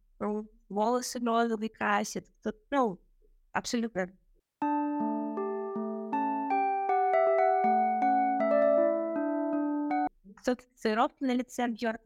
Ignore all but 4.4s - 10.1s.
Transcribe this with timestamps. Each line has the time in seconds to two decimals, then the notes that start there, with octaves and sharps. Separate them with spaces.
4.62 D4 A5
5.00 A3
5.37 G4
5.76 A3
6.12 C#4 A5
6.50 G4 G5
6.89 G4 F#5
7.14 E5
7.27 G4
7.38 F#5
7.64 A3 F#5
8.02 C#4 F#5
8.39 A3 E5
8.51 D5
8.62 E5
8.78 E4
9.16 D4
9.53 D4
9.90 D4 F#5